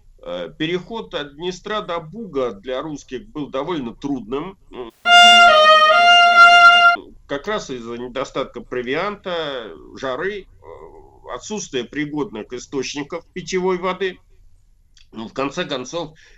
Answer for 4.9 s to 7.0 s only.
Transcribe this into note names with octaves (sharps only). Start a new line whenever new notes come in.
F5
D#5
F5
F5